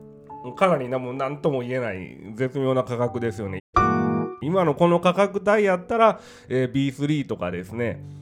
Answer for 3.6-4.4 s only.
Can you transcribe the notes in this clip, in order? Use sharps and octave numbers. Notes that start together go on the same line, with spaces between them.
G2 A#2 E3 G#3 A#3 F#4 D6